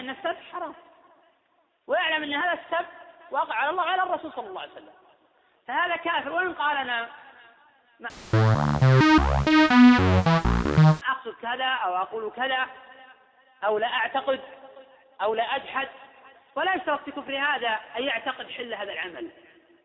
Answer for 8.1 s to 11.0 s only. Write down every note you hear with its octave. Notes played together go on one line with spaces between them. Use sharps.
A2
D2
C3
D#4
C#2
D#4
B3
F#2
E3
A#1
D2
D#3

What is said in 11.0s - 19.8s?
أقصد كذا أو أقول كذا أو لا أعتقد أو لا أجحد ولا يشترط في كفر هذا أن يعتقد حل هذا العمل.